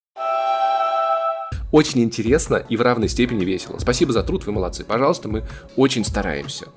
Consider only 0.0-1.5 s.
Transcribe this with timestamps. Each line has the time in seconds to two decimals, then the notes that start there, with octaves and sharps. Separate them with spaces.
0.19 E5 G5